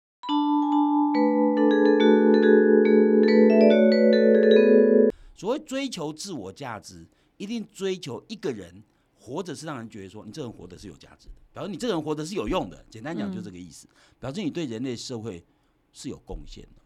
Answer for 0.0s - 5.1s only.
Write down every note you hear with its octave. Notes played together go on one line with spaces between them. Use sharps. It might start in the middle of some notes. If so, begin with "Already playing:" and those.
B5
D4 A5
G#5
D4 A5
A3 B4
D4 A4
G#4
A4
A3 F#4
A4
F#4 G#4
A3 G#4
A4
A3 B4
E5
D5
F#4 C#5
B4
F#4 A4
G#4
A4
G#4
B3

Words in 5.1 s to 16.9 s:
所谓追求自我价值，一定追求一个人活着是让人觉得说你这人活的是有价值的，表示你这人活的是有用的。简单讲就这个意思，表示你对人类社会是有贡献的。